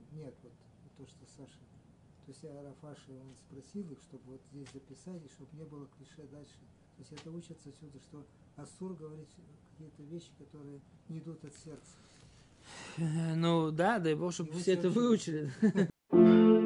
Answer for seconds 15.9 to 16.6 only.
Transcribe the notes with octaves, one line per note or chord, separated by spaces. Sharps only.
F3 A3